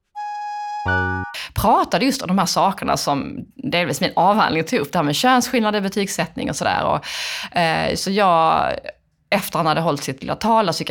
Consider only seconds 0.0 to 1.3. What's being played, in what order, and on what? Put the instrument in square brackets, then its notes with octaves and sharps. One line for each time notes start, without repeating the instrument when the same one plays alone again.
[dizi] G#5
[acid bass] F#2 [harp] A#5 D6 F#6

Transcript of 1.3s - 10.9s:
pratade just om de här sakerna som delvis min avhandling tog upp. Det här med könsskillnader, betygssättning och sådär. Eh, så jag efter han hade hållit sitt lilla tal så gick